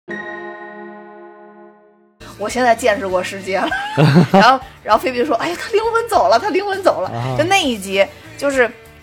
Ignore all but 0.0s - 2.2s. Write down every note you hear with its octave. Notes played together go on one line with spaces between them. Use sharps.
F3 G#3 A#6